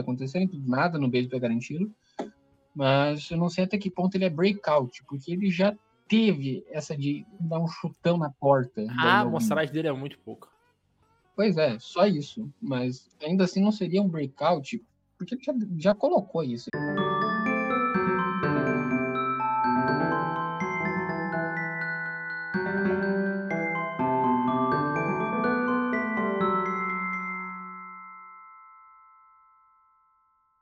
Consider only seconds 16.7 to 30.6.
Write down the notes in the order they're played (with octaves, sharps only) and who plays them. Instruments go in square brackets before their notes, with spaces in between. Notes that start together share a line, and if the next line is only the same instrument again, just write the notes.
[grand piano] D3 [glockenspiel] A6
[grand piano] G3
[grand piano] F#3 [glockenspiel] D6
[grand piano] A3 [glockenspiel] A6
[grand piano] C4 [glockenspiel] D7
[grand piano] B3 [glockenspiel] E6
[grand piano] F#3 [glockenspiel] G6
[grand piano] F#3
[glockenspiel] C6
[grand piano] D3 [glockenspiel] G6
[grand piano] C3
[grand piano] B2 [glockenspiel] D7
[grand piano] C3 [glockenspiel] D7
[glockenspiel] E6
A5
[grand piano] B2 [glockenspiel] G6
[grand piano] C3
[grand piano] D3 [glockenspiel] G6
[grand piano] E3
[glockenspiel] C6
C6
[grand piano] F#3 [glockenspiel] C7
[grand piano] E3
[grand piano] F#3 [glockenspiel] A6
[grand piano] F#3
[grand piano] E3 [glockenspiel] A6
[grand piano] E3 [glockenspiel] F#6
[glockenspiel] B6
F#6
F#6
F#6
[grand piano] F#3 [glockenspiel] G6
[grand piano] G3
[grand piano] G3 [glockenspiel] G6
[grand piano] F#3
G3
[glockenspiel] G6
G6
[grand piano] E3 [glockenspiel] C7
[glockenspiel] C6
[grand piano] C3 [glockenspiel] A5
[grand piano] B2 [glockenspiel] C6
[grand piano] C3 [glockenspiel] D6
[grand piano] D3 [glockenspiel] G6
[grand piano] E3 [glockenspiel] D7
[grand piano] F#3
[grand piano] A3 [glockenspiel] D6
[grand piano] B3
[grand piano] B3 [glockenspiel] F#6
[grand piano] B3 [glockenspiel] C6
[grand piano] A3 [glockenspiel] B6
[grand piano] G3 [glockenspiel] C6
[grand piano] F#3 [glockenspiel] E6
[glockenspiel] C7
C7
C7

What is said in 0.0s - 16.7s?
aconteceu, e tudo nada no beisebol é garantido. Mas eu não sei até que ponto ele é breakout, porque ele já teve essa de dar um chutão na porta. Ah, a amostragem dele é muito pouca. Pois é, só isso. Mas ainda assim não seria um breakout, porque ele já, já colocou isso.